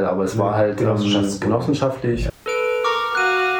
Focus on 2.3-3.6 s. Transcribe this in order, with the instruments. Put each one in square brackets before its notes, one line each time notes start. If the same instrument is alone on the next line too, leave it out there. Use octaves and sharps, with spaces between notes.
[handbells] A4 B4 D7
[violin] A#4 [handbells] A#5 C#6 F6 [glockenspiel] D6
[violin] F#4 F5 [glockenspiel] F#6 D#7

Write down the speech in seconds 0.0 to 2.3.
Aber es war halt ähm, Genossenschaftswohnung. genossenschaftlich.